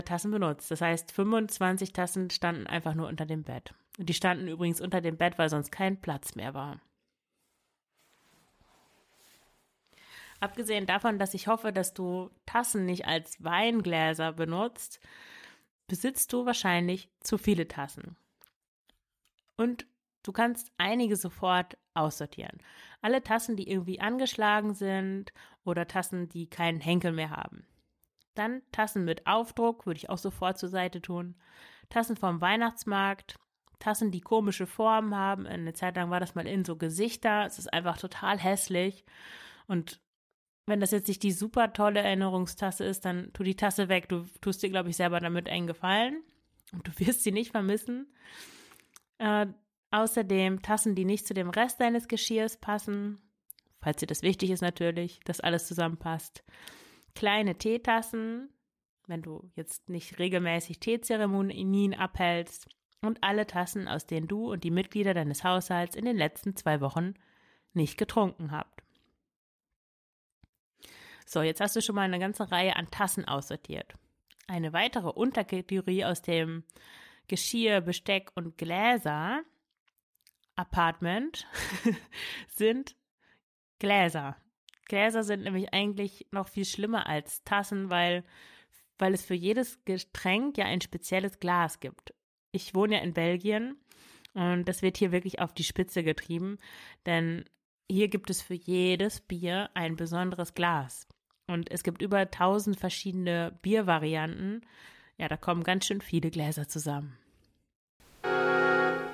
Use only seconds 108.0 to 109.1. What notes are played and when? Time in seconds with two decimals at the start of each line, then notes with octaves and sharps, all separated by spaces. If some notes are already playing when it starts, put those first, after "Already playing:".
108.24 C3 E3 F#4 G#4 A#4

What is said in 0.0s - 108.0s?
Tassen benutzt. Das heißt, 25 Tassen standen einfach nur unter dem Bett. Und die standen übrigens unter dem Bett, weil sonst kein Platz mehr war. Abgesehen davon, dass ich hoffe, dass du Tassen nicht als Weingläser benutzt, besitzt du wahrscheinlich zu viele Tassen. Und du kannst einige sofort aussortieren. Alle Tassen, die irgendwie angeschlagen sind oder Tassen, die keinen Henkel mehr haben. Dann Tassen mit Aufdruck würde ich auch sofort zur Seite tun. Tassen vom Weihnachtsmarkt, Tassen, die komische Formen haben. Eine Zeit lang war das mal in so Gesichter. Es ist einfach total hässlich. Und wenn das jetzt nicht die super tolle Erinnerungstasse ist, dann tu die Tasse weg. Du tust dir, glaube ich, selber damit einen Gefallen und du wirst sie nicht vermissen. Äh, außerdem Tassen, die nicht zu dem Rest deines Geschirrs passen, falls dir das wichtig ist natürlich, dass alles zusammenpasst. Kleine Teetassen, wenn du jetzt nicht regelmäßig Teezeremonien abhältst und alle Tassen, aus denen du und die Mitglieder deines Haushalts in den letzten zwei Wochen nicht getrunken habt. So, jetzt hast du schon mal eine ganze Reihe an Tassen aussortiert. Eine weitere Unterkategorie aus dem Geschirr, Besteck und Gläser Apartment sind Gläser. Gläser sind nämlich eigentlich noch viel schlimmer als Tassen, weil weil es für jedes Getränk ja ein spezielles Glas gibt. Ich wohne ja in Belgien und das wird hier wirklich auf die Spitze getrieben, denn hier gibt es für jedes Bier ein besonderes Glas. Und es gibt über tausend verschiedene Biervarianten. Ja, da kommen ganz schön viele Gläser zusammen.